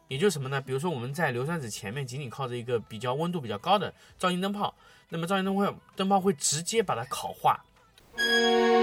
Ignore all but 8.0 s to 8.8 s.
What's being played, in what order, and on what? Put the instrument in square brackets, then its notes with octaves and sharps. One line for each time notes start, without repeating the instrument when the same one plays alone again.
[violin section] A#3 F#4 G#6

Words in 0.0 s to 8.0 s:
也就是什么呢？比如说我们在硫酸纸前面仅仅靠着一个比较温度比较高的照明灯泡，那么照明灯会灯泡会直接把它烤化，